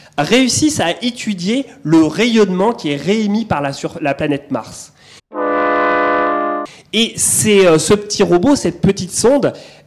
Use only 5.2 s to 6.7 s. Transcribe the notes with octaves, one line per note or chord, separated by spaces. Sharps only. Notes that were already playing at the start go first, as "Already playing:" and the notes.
G#3 D4 F4 B4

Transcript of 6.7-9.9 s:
Et c'est euh, ce petit robot, cette petite sonde,